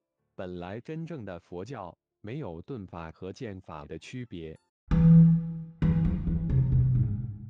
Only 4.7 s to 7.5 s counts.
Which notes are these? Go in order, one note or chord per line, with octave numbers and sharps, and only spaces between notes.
E3
E3
F3
E3
C3
B2
G#2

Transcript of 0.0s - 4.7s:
本来真正的佛教。”没有顿法和剑法的区别，